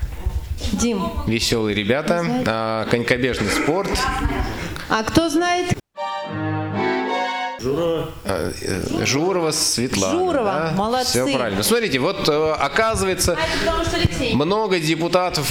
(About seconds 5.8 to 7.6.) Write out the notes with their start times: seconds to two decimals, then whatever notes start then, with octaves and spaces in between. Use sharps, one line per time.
5.97 D5 G5 A#5
6.27 G#2 D#3
6.74 G#3 C4 E4 F#4 G4 A4
7.07 C5 C#5 F#5 A#5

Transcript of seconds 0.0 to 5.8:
Дим, «Веселые ребята», э, конькобежный спорт, а кто знает?